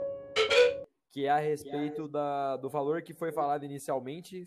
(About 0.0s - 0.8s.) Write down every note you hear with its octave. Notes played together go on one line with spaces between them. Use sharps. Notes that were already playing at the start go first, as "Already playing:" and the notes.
Already playing: C#5
A4 C5
A#4 C#5
B4
C5